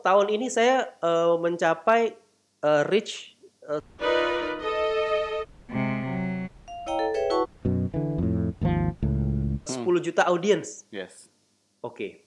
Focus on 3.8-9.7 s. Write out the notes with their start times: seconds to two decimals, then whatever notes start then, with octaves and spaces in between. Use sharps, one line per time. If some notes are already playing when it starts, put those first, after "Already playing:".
4.00 D#4 F4 A#4 B4 D5
4.60 A4 D#5
5.71 C3 G#3
6.08 F#3
6.68 F5
6.86 E4 C#5 D#5 F5 G5 A#5
6.99 A4
7.14 G#4 B4 C#5 E5 G5
7.30 E4 F#4 B4 F#5 A5 C#6
7.65 F#2 B2
7.94 D3 E3
8.18 F2 A2
8.61 G#1 D#2 D3 F3
9.03 C#2 A2